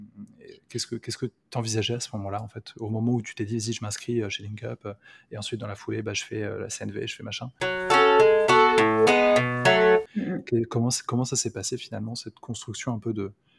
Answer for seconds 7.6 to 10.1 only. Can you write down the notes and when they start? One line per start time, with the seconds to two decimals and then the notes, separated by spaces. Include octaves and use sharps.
7.61 F#3
7.90 C#4 F#4 A4
8.20 G#3
8.48 B3 F#4 A4
8.78 A2
9.07 G#3 B3 D#4
9.36 B2
9.65 F#3 A3